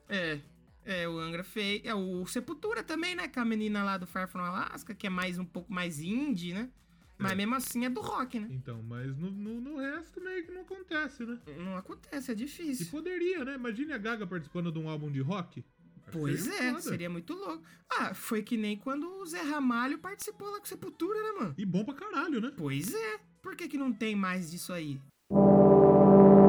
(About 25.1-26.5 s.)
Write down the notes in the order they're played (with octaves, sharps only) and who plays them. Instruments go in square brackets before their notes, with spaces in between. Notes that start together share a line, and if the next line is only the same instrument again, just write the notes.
[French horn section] E2 D3 G3